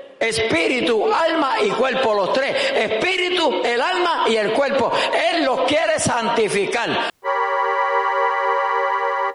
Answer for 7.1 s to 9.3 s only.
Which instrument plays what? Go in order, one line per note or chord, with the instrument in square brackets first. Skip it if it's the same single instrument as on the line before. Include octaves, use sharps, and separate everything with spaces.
[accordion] G4 A#4 C#5 B5